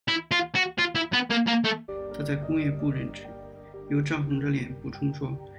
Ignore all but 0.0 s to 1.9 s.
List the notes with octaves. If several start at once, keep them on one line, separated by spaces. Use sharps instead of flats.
E4
F4
F#4
F4
E4
B3
A#3
A#3
A3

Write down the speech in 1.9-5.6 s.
：“她在工业部任职。”又涨红着脸补充说。